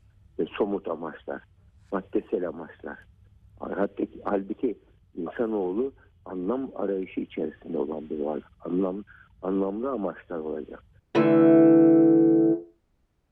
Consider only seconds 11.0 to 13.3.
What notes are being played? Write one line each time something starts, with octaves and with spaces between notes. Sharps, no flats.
D3 E3 A3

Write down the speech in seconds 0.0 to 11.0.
Ve somut amaçlar, maddesel amaçlar. Hatta halbuki insanoğlu anlam arayışı içerisinde olan bir varlık. Anlam, anlamlı amaçlar olacak.